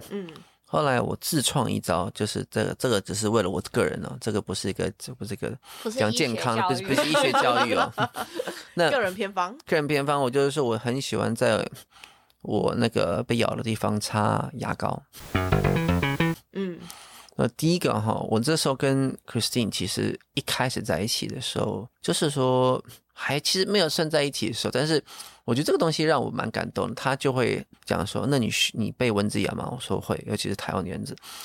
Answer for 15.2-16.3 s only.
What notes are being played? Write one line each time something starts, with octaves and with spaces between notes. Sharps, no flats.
F#2
G1
F#1
E3
F2
C#3
E3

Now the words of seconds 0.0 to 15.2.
嗯，后来我自创一招，就是这个这个只是为了我个人哦，这个不是一个这不是一个讲健康，不是不是医学教育哦。那 个人偏方，个人偏方，我就是说我很喜欢在。我那个被咬的地方擦牙膏，